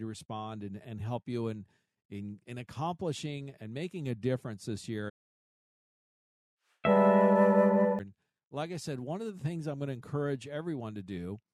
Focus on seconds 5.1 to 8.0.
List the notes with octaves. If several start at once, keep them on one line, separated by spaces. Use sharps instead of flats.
G3 G#3 B4 D5 E5 A5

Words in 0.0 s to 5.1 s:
to respond and, and help you and in in accomplishing and making a difference this year.